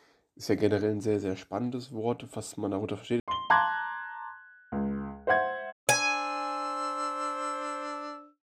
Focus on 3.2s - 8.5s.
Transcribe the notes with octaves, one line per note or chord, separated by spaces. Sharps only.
C6 G7
A5 A#5 C6 D6 F#6 G#6
C#2
C5 E5 F#5 G#6
D4 C5 G#5 E6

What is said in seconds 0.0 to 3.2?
ist ja generell ein sehr, sehr spannendes Wort, was man darunter versteht.